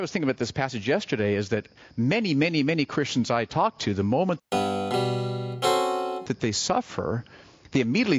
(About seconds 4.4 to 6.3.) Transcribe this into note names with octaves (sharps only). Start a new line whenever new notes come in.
G2 B3
B2 G3
C4 C#4 F#4 A4 C5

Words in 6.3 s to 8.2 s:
that they suffer, they immediately